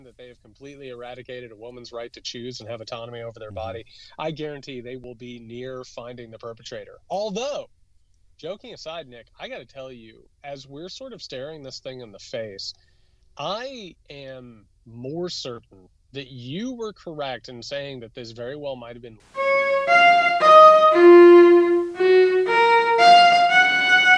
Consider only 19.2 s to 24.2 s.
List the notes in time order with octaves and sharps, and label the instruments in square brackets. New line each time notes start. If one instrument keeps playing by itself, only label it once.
[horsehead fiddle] C#5
F5
D#5
F4
F#4
A#4
F5
F#5